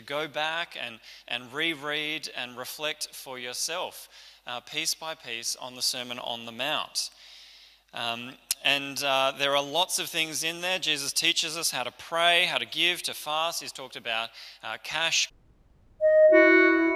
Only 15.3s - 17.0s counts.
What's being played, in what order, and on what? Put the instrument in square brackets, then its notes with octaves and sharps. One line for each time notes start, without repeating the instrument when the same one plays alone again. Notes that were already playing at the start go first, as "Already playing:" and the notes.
[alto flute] D#5
[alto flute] E4 [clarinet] F#4